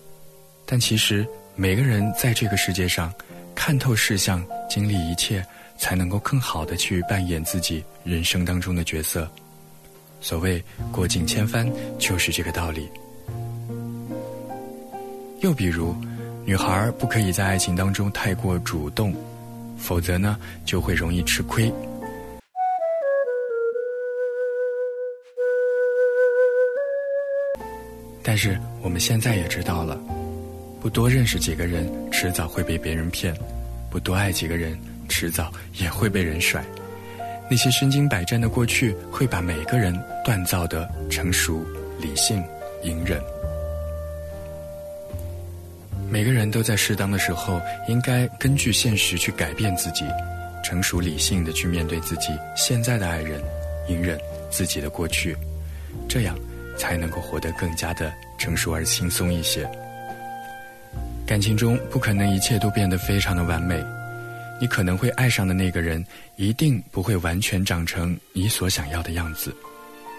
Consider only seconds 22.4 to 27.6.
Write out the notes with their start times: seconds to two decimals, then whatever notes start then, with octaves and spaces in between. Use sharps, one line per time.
22.56 F#5
22.80 E5
23.02 C#5
23.25 B4
23.50 A#4
23.73 B4
25.37 B4
26.77 C#5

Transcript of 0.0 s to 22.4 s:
但其实每个人在这个世界上，看透世相，经历一切，才能够更好的去扮演自己人生当中的角色。所谓过尽千帆，就是这个道理。又比如。女孩不可以在爱情当中太过主动，否则呢就会容易吃亏。